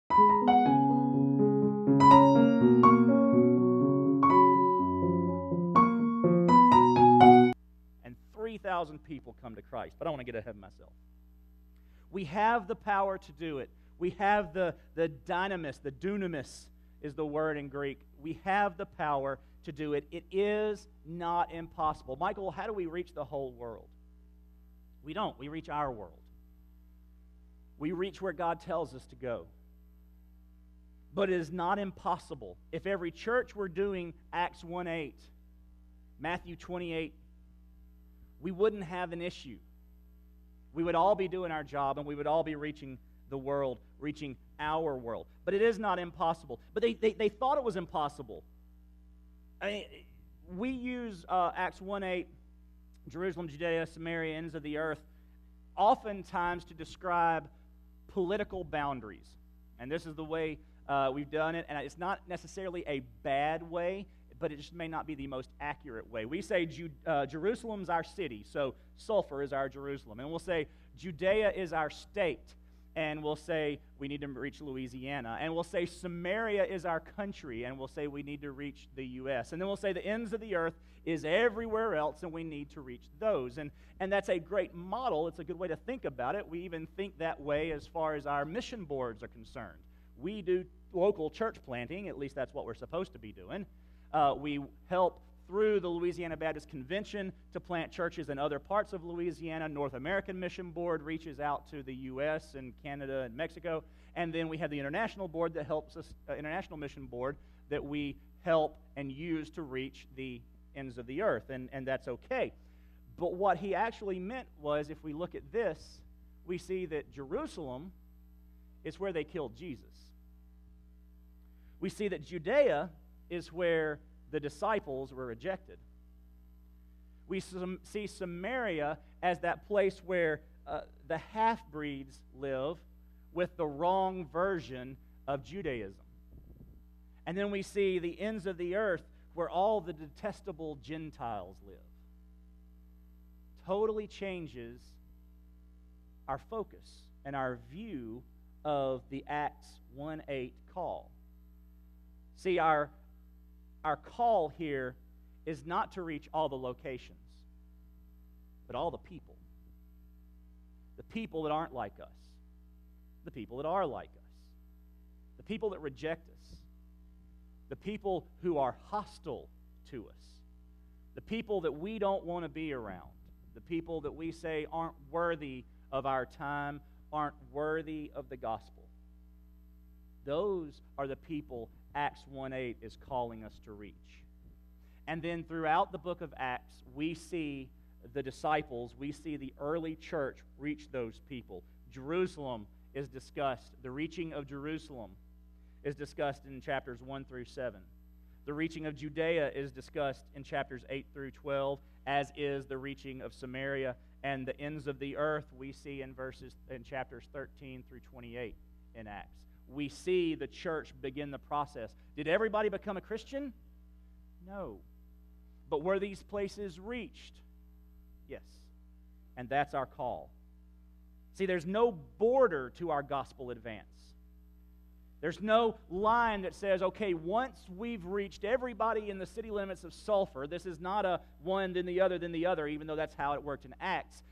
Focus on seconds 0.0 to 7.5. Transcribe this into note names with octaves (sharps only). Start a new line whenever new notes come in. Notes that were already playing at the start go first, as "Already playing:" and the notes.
B5
G#3
A#5
B3
F#5
C#3 G#5
B3
C#3
G#3
G#3
C#3
B5
C#4 A#5
A#3
B2
A#3 C#6
C#4
B2
F#3
C#3
C#3
C#6
F#3 B5
F#3
F#2
F3
C#4
F3
A#3 C#6
A#3
F3
B3 B5
B2 A#5
B2 G#5
B2 F#5